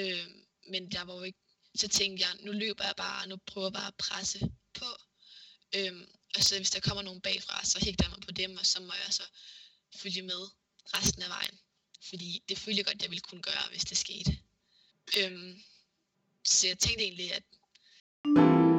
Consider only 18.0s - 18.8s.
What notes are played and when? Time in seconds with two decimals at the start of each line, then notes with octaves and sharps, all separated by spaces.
18.25 D4
18.36 E3 G3 A#3 C4 F4 A4
18.54 E4